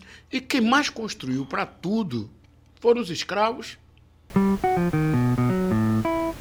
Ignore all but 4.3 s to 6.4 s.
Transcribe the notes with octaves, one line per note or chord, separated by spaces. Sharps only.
G3
F#4
F3
D#3
B2
B2
F#3
A2
E4